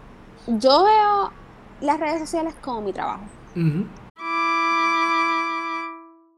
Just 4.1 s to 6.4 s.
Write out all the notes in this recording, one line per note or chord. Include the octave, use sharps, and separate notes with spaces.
E4 D6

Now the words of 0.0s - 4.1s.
yo veo las redes sociales como mi trabajo.